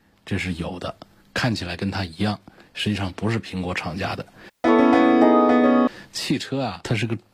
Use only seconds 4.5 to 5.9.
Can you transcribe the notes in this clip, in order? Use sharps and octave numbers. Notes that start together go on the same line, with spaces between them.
B3 E4 A4 C#5
C#4
B3
D#4 G#4 D#5
B3
C#4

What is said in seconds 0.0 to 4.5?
这是有的，看起来跟它一样，实际上不是苹果厂家的。